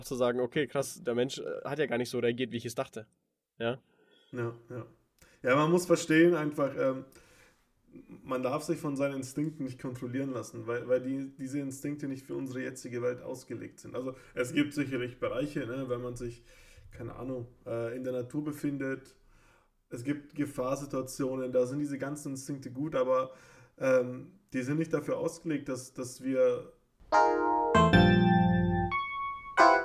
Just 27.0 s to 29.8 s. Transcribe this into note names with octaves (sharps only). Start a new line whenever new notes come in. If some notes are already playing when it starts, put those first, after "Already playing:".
D#4 F4 G#4 A#4
E2 A3 C5
A#1 G2 F3 G5 A5 A6
C#6
E4 F4 G4 B4 C5 F#5